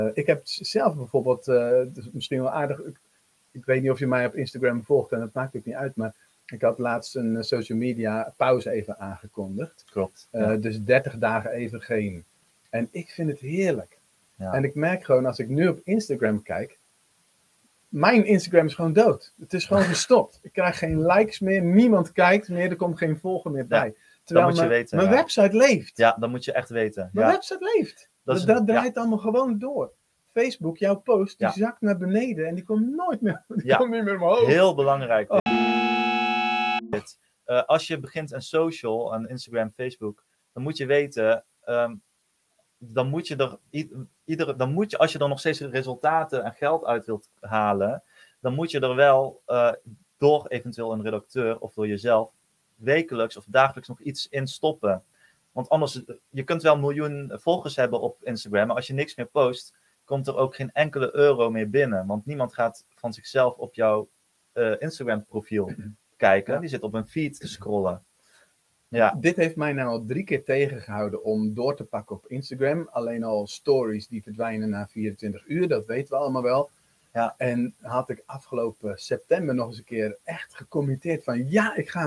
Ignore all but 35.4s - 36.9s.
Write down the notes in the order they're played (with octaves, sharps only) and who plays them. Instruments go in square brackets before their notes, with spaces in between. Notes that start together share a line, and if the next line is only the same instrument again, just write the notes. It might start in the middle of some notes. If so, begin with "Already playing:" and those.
[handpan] A3 A#3 F4 [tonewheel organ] F#5 G#5 E6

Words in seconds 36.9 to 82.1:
dit. Eh, als je begint een social, een Instagram, Facebook, dan moet je weten, ehm, dan moet je er iedere, dan moet je, als je dan nog steeds resultaten en geld uit wilt halen, dan moet je er wel eh, door eventueel een redacteur of door jezelf wekelijks of dagelijks nog iets in stoppen. Want anders, je kunt wel een miljoen volgers hebben op Instagram, maar als je niks meer post, komt er ook geen enkele euro meer binnen. Want niemand gaat van zichzelf op jouw eh, Instagram profiel kijken. Ja. Die zit op een feed te scrollen. Ja, Dit heeft mij nou al drie keer tegengehouden om door te pakken op Instagram. Alleen al stories die verdwijnen na 24 uur, dat weten we allemaal wel. Ja. En had ik afgelopen september nog eens een keer echt gecommitteerd van ja, ik ga